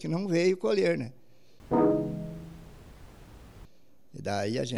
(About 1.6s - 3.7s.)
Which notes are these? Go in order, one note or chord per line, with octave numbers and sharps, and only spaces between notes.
C#3 E3 G#3 B3 D#4